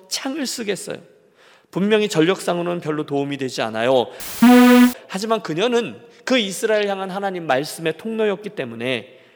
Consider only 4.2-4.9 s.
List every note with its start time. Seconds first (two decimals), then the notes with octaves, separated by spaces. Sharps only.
4.42 A#3
4.47 B3